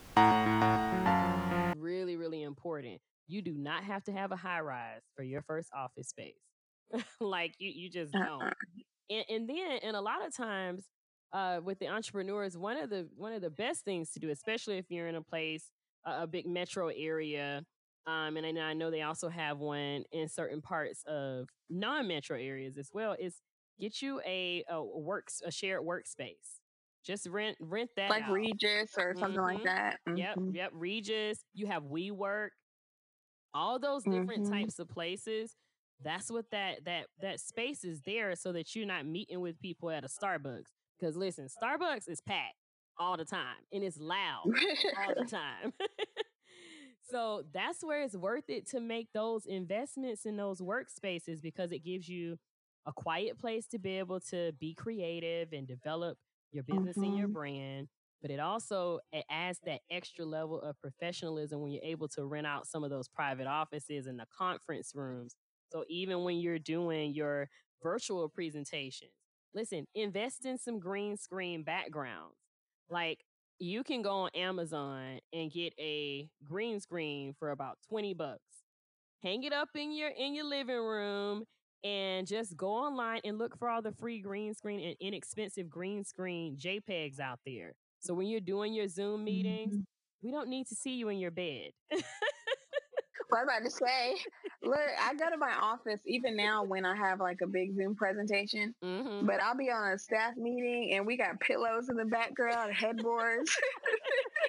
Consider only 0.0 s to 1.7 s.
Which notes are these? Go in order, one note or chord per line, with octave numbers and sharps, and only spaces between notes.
A2 F#5 A#5
A2
A2
A2 F#5 A#5
A2
F#3
F#2 F5 A5
F3
F3
F3